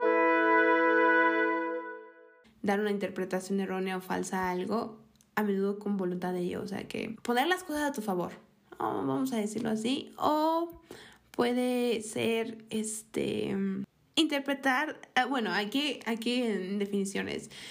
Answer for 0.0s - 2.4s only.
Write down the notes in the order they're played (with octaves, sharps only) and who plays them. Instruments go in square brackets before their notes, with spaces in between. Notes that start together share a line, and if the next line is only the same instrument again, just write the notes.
[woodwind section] A3 E4 A4 B4